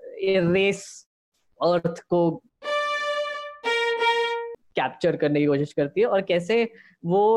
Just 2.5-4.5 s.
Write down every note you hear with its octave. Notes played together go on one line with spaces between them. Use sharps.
D5
A#4
A#4